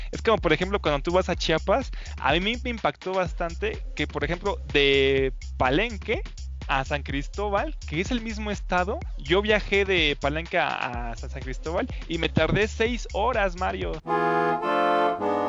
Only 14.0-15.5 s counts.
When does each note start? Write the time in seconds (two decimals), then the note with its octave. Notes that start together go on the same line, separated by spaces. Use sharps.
14.05 E3 B3 F4 G#4
14.61 F3 A3 D4 F4 A4
15.18 G#2 G#3 B3 D4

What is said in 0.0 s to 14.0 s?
Es como por ejemplo cuando tú vas a Chiapas a mí me impactó bastante que por ejemplo de Palenque a San Cristóbal, que es el mismo estado. Yo viajé de Palenque a, San Cristóbal y me tardé seis horas, Mario.